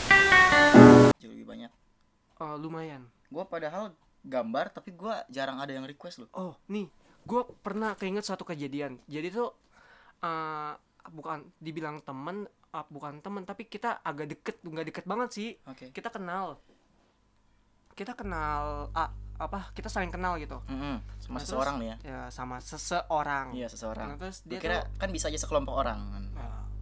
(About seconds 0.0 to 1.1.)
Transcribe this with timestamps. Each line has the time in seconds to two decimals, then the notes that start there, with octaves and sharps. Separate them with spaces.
0.11 G4
0.32 F#4
0.52 D4
0.74 B2 G#3 B3 D4